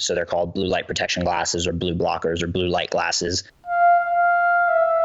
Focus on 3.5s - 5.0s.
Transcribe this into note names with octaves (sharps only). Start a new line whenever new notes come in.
F5
F5
E5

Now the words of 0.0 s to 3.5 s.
So they're called blue light protection glasses or blue blockers or blue light glasses.